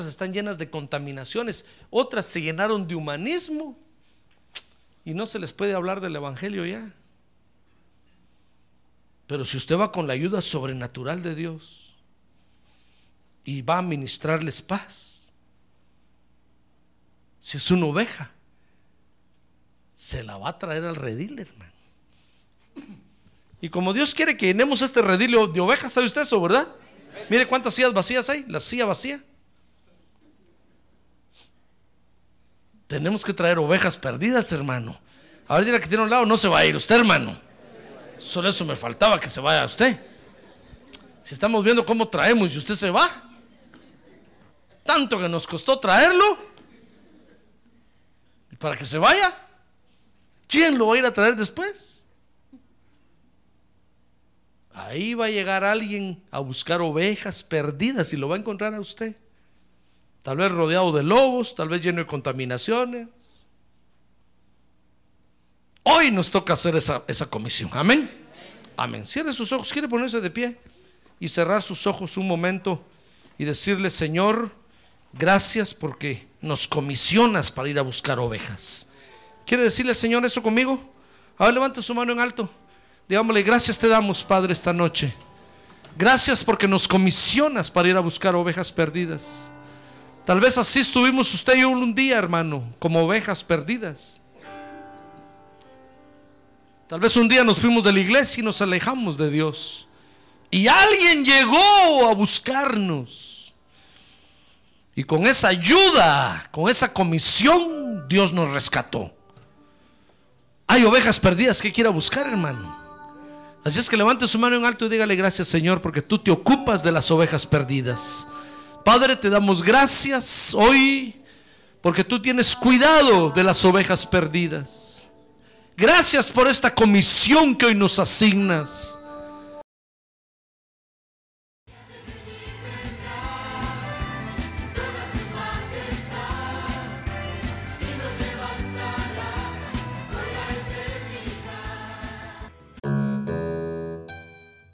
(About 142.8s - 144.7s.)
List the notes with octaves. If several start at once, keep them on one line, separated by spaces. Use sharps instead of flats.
C#2
E2
G5